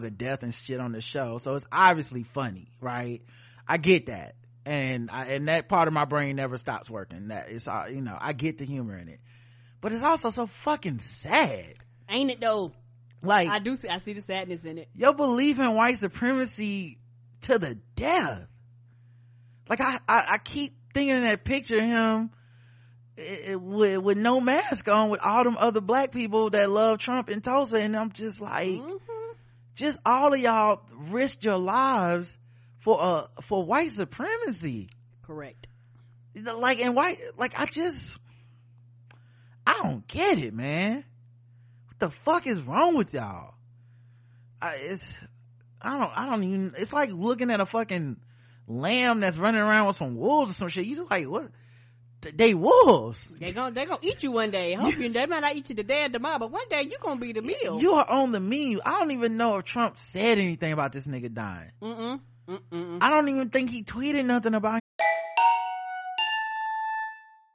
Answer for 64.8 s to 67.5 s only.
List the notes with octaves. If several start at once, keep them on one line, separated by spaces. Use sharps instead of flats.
E5 G#5 B6
F#5 A#5
A5 F7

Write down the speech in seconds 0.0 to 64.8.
of death and shit on the show, so it's obviously funny, right? I get that. And I, and that part of my brain never stops working. That it's, uh, you know, I get the humor in it. But it's also so fucking sad. Ain't it though? Like, I do see, I see the sadness in it. your belief in white supremacy to the death. Like I, I, I keep thinking that picture of him with, with no mask on with all them other black people that love Trump in Tulsa and I'm just like, Mm-hmm. just all of y'all risked your lives for uh for white supremacy. Correct. Like and white like I just I don't get it, man. What the fuck is wrong with y'all? I it's I don't I don't even it's like looking at a fucking lamb that's running around with some wolves or some shit. You like what they wolves. They gon' they gonna eat you one day. Hope you they might not eat you today or tomorrow, but one day you gonna be the meal. You are on the menu. I don't even know if Trump said anything about this nigga dying. Mm-mm. Mm-mm. I don't even think he tweeted nothing about